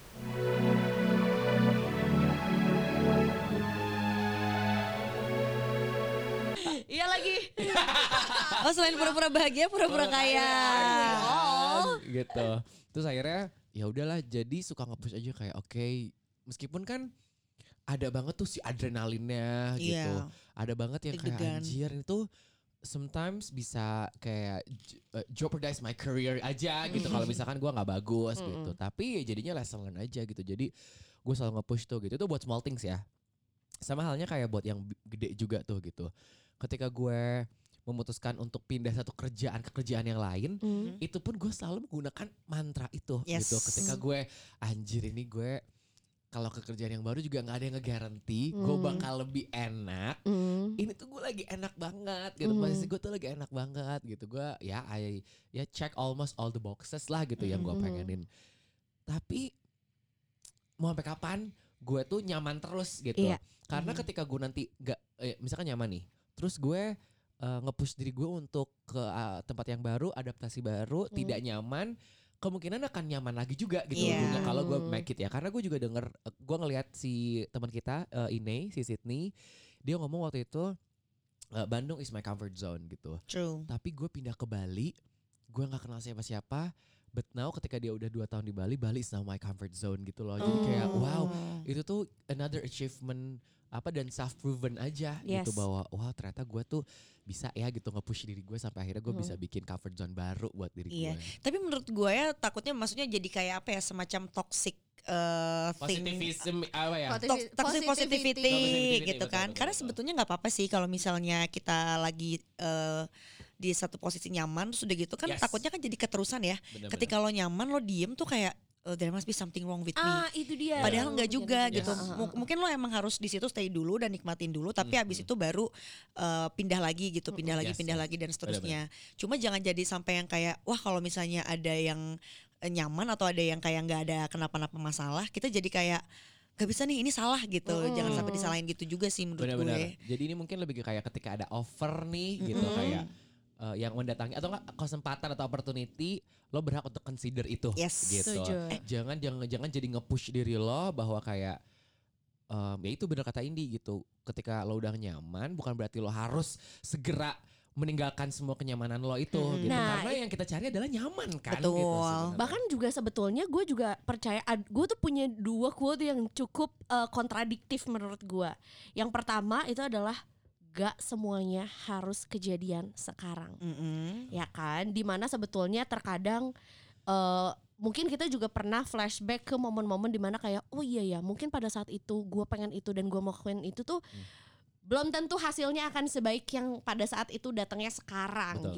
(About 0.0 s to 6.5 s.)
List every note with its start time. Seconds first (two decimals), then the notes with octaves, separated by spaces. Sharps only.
0.12 B2 F#3 A3 B4
0.90 D5
1.67 E2 D3 F#3 A3 E5
2.06 G#5
2.45 G#5
3.22 G#2 G#3 A5
3.61 G#5
4.00 F#5
4.40 E5
4.78 B2 A3 C#5